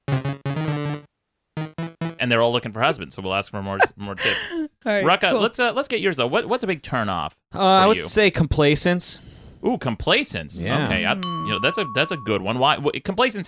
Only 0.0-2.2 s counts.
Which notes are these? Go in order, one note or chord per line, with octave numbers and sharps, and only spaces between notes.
C#3
C3
C#3
C#3
D#3
D3
D#3
E3
E3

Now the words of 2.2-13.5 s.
And they're all looking for husbands. So we'll ask for more more tips. All right, Rucka, cool. let's uh, let's get yours though. What what's a big turn off? Uh, I would you? say complacence. Ooh, complacence. Yeah. Okay, I, you know that's a that's a good one. Why what, complacence?